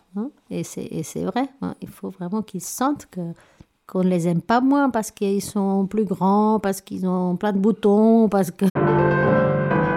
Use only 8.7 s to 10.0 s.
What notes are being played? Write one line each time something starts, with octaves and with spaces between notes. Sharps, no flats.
G1 G2 D3 F4
A4
C5
C5
A1 G2 D3 C5
G1 E3 B4